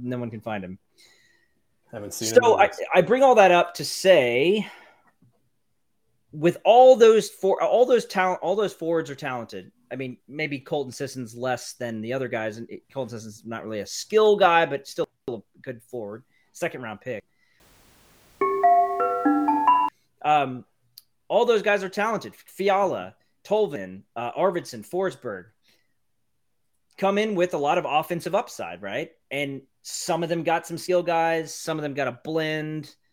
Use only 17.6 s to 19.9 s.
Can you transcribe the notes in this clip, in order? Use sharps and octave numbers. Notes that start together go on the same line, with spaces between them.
G4
F5
B4
D4
A5
B5